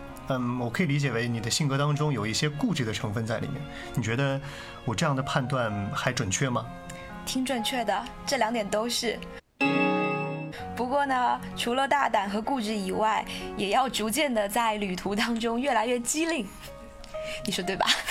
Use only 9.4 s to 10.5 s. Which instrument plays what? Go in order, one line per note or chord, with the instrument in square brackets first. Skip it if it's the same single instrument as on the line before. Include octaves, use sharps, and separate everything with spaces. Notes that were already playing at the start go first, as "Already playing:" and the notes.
[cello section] B2 D#3 F#3 [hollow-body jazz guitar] C#4 [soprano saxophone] G#4 [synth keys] E7